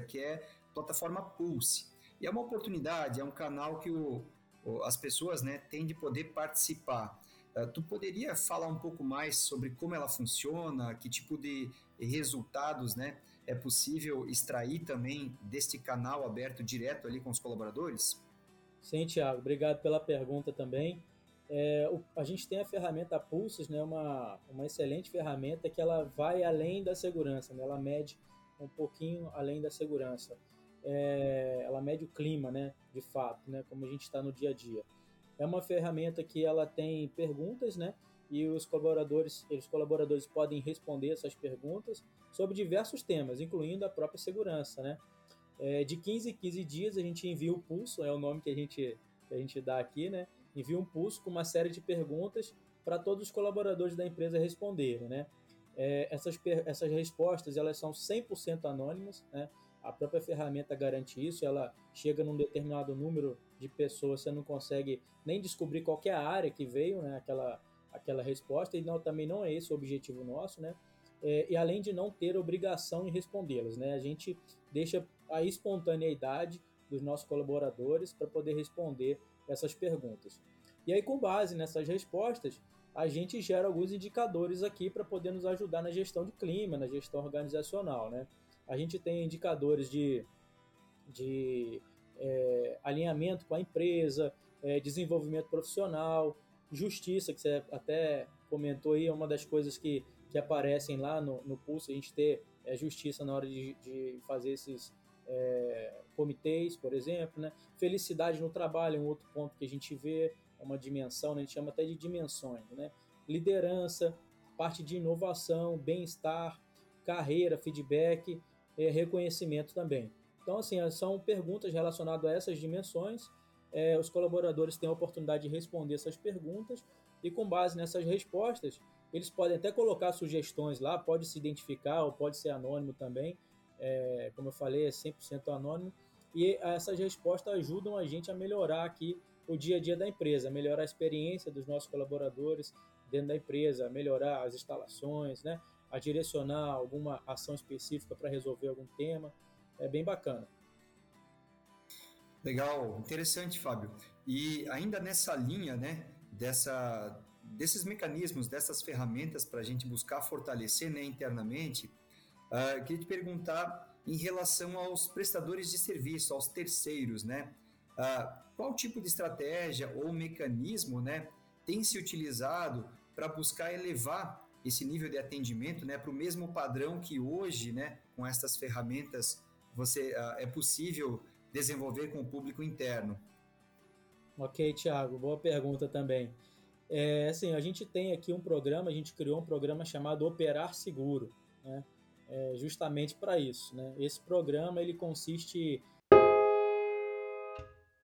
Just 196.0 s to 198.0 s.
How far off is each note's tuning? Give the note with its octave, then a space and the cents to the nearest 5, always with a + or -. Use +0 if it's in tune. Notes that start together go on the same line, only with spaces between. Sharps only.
G#4 +0 C5 -20 D#5 +40